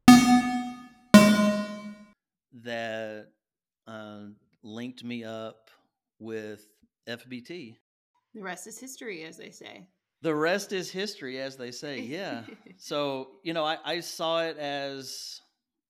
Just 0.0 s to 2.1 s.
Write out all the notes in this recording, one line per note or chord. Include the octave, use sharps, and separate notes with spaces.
B3
G#3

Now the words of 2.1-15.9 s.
that uh, linked me up with FBT. The rest is history, as they say. The rest is history, as they say. Yeah. so, you know, I, I saw it as